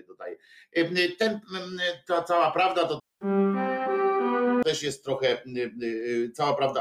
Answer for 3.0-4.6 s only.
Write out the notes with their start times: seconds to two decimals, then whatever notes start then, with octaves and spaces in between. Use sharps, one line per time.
3.23 G3
3.56 C4
3.89 G4
4.22 B3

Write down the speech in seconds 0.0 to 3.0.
dodaje. Ten, ta cała prawda to